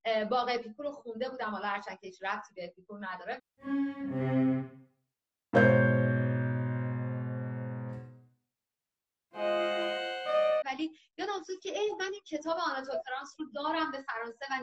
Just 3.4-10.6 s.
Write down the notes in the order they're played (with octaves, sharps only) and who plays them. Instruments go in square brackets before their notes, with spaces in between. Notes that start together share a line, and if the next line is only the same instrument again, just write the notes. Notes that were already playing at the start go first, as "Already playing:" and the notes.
[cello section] C#4
C3
[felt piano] G#2 B2 C5 C#5 G6
[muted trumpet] G#3 [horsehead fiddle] F4 D#5 [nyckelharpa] C5 F#5
[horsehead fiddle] D5 [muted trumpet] D#5